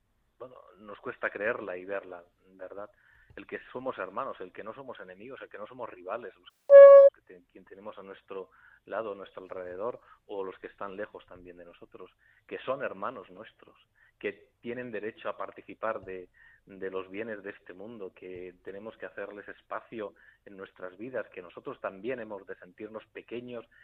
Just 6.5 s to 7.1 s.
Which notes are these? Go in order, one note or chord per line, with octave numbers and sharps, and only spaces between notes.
C#5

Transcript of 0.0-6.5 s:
bueno, nos cuesta creerla y verla, ¿verdad? El que somos hermanos, el que no somos enemigos, el que no somos rivales, los